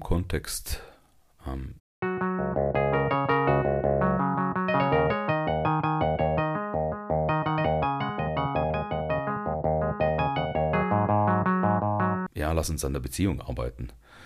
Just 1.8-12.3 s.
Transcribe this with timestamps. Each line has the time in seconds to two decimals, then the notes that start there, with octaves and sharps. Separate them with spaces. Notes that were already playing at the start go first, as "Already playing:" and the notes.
2.02 F#3 F#4
2.21 F#3
2.39 C#2
2.56 C#2
2.75 C#2 G#4
2.93 C#3 A#4
3.11 C#3 C#5
3.29 C#3 A#4
3.47 C#2 F#4
3.65 C#2
3.84 C#2
4.01 F#3
4.19 C#3
4.38 F#3
4.56 F#3
4.68 D#5
4.74 C#3
4.80 C#5
4.92 D#2 A#4
5.10 G#3 C#5
5.28 D#3 D#5
5.47 D#2 F#5
5.65 D#3 G#5
5.83 D#3 G#5
6.01 D#2 F#5
6.19 D#2 C#5
6.37 D#3 D#5
6.55 G#3
6.74 D#2
6.92 G#3
7.10 D#2
7.29 D#3 D#5
7.46 D#3 F#5
7.58 D#5
7.64 D#2 F#5
7.82 C#3 G#5
8.00 G#3 F#5
8.18 D#2 D#5
8.37 C#3 F#5
8.55 D#2 G#5
8.74 G#3 G#5
8.91 D#2 F#5
9.10 C#3 D#5
9.27 G#3
9.46 D#2
9.64 D#2
9.82 G#3
10.00 D#2 D#5
10.18 C#3 G#5
10.36 D#2 F#5
10.55 D#2 C#5
10.73 F#3 G#4
10.91 G#2
11.09 G#2
11.27 F#3
11.46 F#3
11.63 G#2
11.82 G#2
12.00 F#3